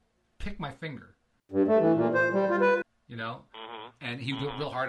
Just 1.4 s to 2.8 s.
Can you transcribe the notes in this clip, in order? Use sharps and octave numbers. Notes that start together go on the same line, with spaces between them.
G2
A3
E3
A#2
C5
G3
F4
B4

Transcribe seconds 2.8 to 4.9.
you know. Mm-hmm. And he would do it real hard.